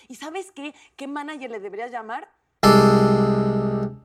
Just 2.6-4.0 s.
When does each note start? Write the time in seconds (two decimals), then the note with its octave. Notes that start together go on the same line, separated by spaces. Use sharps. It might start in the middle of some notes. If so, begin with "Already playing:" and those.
2.63 C2 G#3 A4 C6 D6